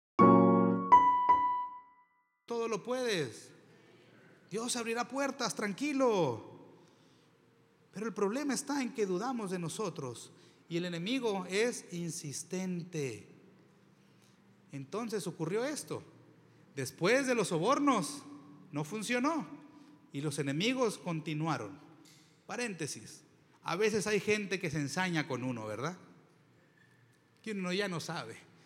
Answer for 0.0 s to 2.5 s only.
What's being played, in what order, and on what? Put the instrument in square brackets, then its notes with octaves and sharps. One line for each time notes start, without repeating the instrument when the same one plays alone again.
[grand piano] A#2 F#3 A#3 C#4 C#6
B5
B5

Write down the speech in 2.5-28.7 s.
todo lo puedes. Dios abrirá puertas, tranquilo. Pero el problema está en que dudamos de nosotros y el enemigo es insistente. Entonces ocurrió esto. Después de los sobornos, no funcionó. Y los enemigos continuaron. Paréntesis. A veces hay gente que se ensaña con uno, ¿verdad? Que uno ya no sabe.